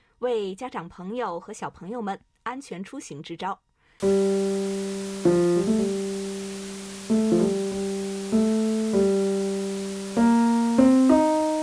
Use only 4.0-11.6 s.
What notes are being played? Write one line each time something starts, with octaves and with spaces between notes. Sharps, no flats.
G3
F3
G3
A3
G3
A3
F3
G3
G3
A3
G3
A#3
C4
D#4